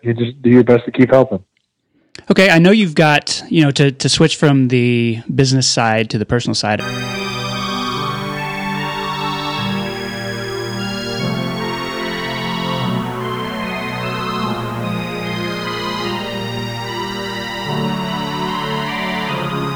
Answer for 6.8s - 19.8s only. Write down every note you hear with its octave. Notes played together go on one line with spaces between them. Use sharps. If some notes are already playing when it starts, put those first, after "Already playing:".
Already playing: B2 G3 D#6 G6
D6
C#6
D3 G3 C#6
A5
A#5
E6
A#2 G3 G#6
G#6
G#6
F6
C3 F3 A3 C#6
A#5
B5
B2 F#3 A3
C6
D#6
E6
A#2 F3 G#3
D#6
C6
B5
A#2 G3 A#5
A#5
B5
B5
D3 F#3 A3 A#5
B5
C6
D6
C#3 F3 G#3 D#6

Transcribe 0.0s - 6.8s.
You just do your best to keep helping. Okay, I know you've got you know to to switch from the business side to the personal side.